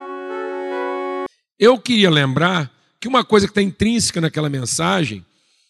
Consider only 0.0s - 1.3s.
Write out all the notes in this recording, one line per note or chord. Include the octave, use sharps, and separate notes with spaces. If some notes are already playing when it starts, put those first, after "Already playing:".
Already playing: C#4 F#4
A4
B4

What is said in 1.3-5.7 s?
eu queria lembrar que uma coisa que está intrínseca naquela mensagem